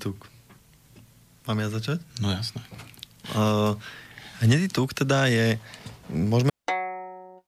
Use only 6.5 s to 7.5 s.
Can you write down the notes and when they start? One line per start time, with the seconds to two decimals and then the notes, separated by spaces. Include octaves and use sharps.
6.68 F#3